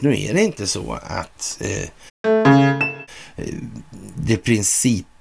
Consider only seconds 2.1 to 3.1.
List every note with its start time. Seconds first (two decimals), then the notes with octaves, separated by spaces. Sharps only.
2.24 A3
2.45 C#3
2.81 E7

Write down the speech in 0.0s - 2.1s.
Nu är det inte så att eh,